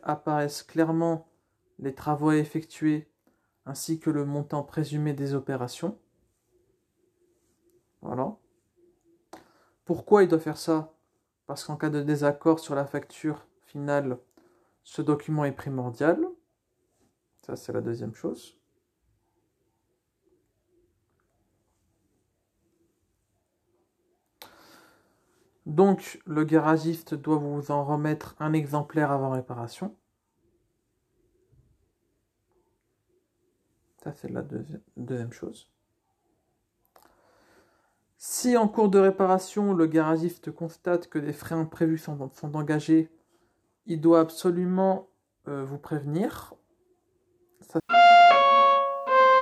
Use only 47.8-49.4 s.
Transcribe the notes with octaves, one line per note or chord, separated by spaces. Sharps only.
F5
C#5
C5